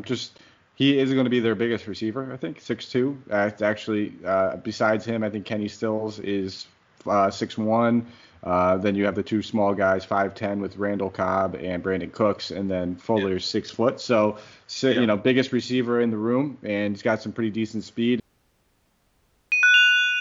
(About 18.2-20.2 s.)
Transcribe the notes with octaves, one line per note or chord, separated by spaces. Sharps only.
D#7
F#6
F7